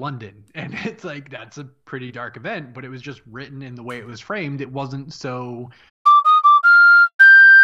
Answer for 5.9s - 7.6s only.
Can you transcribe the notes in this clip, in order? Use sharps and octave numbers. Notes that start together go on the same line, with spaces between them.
D6
D#6
D6
F6
G6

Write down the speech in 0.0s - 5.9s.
London, and it's like that's a pretty dark event, but it was just written in the way it was framed. It wasn't so